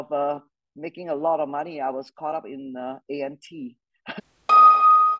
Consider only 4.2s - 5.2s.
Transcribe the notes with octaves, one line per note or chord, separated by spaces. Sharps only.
D#6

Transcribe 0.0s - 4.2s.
of uh, making a lot of money, I was caught up in uh, AMT,